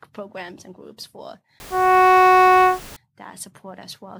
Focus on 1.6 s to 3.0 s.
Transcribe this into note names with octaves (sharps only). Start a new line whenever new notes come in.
F#4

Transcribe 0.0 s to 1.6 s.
programs and groups for